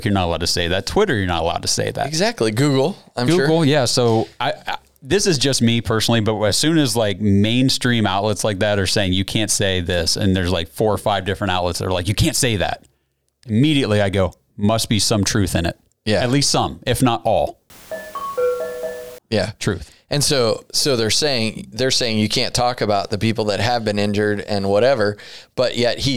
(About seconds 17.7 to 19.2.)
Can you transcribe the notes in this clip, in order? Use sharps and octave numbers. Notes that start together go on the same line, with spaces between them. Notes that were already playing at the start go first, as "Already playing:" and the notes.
D#5
C#6
B4
D#5
D#5